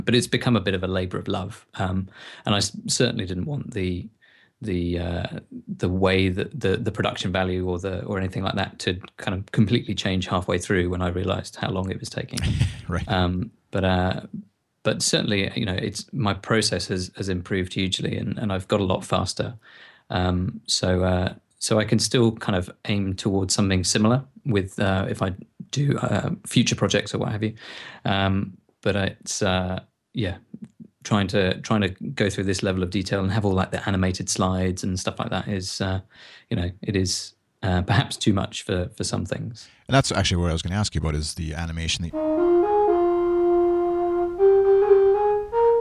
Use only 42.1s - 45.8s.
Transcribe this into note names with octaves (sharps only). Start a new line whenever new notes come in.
D#4
F4
G#4
F4
G4
G4
G#4
G4
G#4
A#4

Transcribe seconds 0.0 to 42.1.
But it's become a bit of a labour of love, um, and I certainly didn't want the the uh, the way that the the production value or the or anything like that to kind of completely change halfway through when I realised how long it was taking. right. Um, but uh, but certainly, you know, it's my process has has improved hugely, and, and I've got a lot faster. Um, so uh, so I can still kind of aim towards something similar with uh, if I do uh, future projects or what have you. Um, but it's uh, yeah, trying to trying to go through this level of detail and have all like the animated slides and stuff like that is uh, you know it is uh, perhaps too much for for some things. And that's actually what I was going to ask you about is the animation that